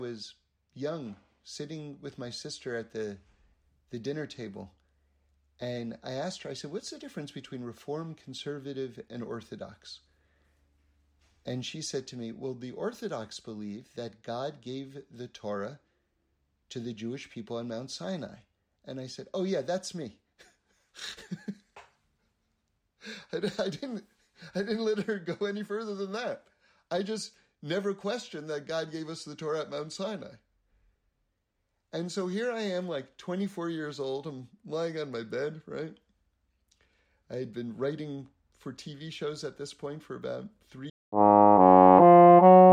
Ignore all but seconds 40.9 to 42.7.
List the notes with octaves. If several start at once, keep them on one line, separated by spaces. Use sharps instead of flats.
G#2
F#2
F3
F#3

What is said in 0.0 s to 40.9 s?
was young, sitting with my sister at the the dinner table, and I asked her, I said, "What's the difference between Reform, Conservative, and Orthodox?" And she said to me, Well, the Orthodox believe that God gave the Torah to the Jewish people on Mount Sinai. And I said, Oh, yeah, that's me. I, I, didn't, I didn't let her go any further than that. I just never questioned that God gave us the Torah at Mount Sinai. And so here I am, like 24 years old. I'm lying on my bed, right? I had been writing for TV shows at this point for about three